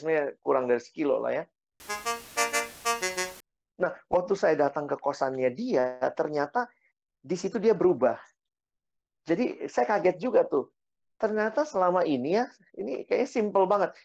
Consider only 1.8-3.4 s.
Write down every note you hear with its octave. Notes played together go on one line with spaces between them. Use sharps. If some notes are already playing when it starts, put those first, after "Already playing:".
G#3
A#3
A#3 D4
A#3 D4
A#3
F#3
F#3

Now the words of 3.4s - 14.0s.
Nah, waktu saya datang ke kosannya dia, ternyata di situ dia berubah. Jadi saya kaget juga tuh. Ternyata selama ini ya, ini kayaknya simple banget.